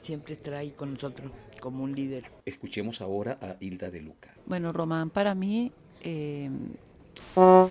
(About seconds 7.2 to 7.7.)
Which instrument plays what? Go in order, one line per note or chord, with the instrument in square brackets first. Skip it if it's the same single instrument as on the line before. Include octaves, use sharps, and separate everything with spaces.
[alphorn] F#3